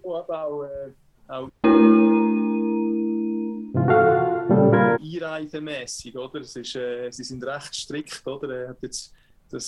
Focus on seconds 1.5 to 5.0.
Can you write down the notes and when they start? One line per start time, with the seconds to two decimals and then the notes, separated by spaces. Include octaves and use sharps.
1.64 A3 D4 E4 A#4 A#5 D#7
3.74 G#2 C3 E3 F4
3.88 F#4 A4 F5 F#5
4.09 F4
4.49 A#2 C#3 G3 A4
4.73 F4 A#4 B5 G#6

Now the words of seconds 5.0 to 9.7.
einreisemässig, oder? Es ist, äh, sie sind recht strikt, oder? Er hat jetzt, dass